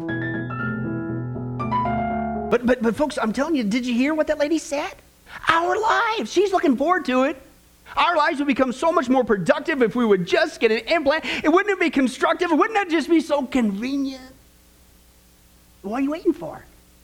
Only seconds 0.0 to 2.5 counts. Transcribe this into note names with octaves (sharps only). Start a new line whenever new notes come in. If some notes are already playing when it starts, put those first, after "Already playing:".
Already playing: E3
E1 G#6
A6
E1 G#6
E6
F1 F6
E3
E1
E1
D2 D6
B5
D2 F5
F5
D2
G#3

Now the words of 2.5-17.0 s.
But, but, but, folks, I'm telling you, did you hear what that lady said? Our lives. She's looking forward to it. Our lives would become so much more productive if we would just get an implant. It wouldn't it be constructive? Wouldn't that just be so convenient? What are you waiting for?